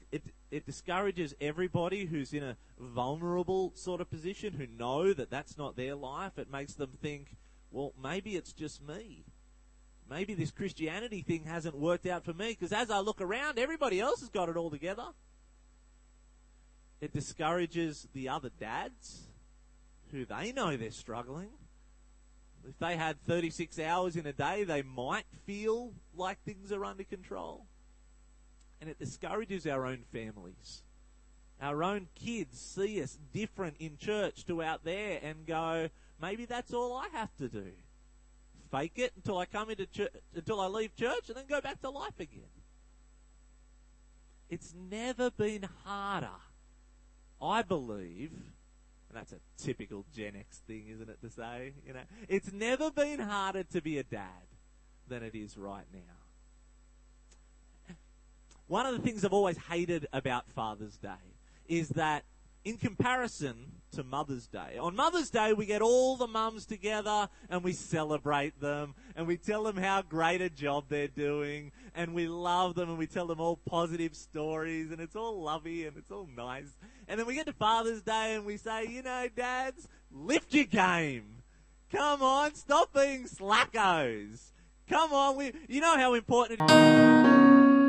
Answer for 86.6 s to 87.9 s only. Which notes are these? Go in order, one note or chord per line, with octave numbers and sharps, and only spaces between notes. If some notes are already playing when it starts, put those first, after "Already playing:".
Already playing: D#3
B2 D#4
B2
C#4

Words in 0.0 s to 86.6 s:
it, it discourages everybody who's in a vulnerable sort of position who know that that's not their life. It makes them think, well, maybe it's just me. Maybe this Christianity thing hasn't worked out for me because as I look around, everybody else has got it all together. It discourages the other dads who they know they're struggling. If they had 36 hours in a day, they might feel like things are under control and it discourages our own families. Our own kids see us different in church to out there and go, maybe that's all I have to do. Fake it until I come into church, until I leave church and then go back to life again. It's never been harder, I believe, and that's a typical Gen X thing, isn't it, to say? You know, it's never been harder to be a dad than it is right now. One of the things I've always hated about Father's Day is that in comparison to Mother's Day. On Mother's Day, we get all the mums together and we celebrate them and we tell them how great a job they're doing and we love them and we tell them all positive stories and it's all lovey and it's all nice. And then we get to Father's Day and we say, you know, dads, lift your game. Come on, stop being slackos. Come on, we, you know how important